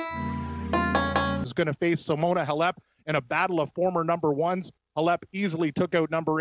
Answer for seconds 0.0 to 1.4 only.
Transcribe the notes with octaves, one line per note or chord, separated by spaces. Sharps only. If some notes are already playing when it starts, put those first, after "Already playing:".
Already playing: E4
E2 C#3 G3 A#3
F4
C#4
C#4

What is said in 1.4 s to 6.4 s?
is going to face Simona Halep in a battle of former number ones. Halep easily took out number